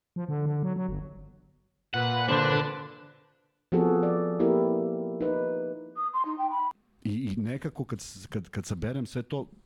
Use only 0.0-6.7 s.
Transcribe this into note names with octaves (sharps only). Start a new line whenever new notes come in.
F3
D3
D3
F#3
F#3
G1
A#2 B4 F#5 F#6
D3 D4 C5
F3 B3 C4 F#4 G#4 A4
D5
A#3 B3 E4 G4 A#4
D#4 B4
D#6
C6
D#4
G5
B5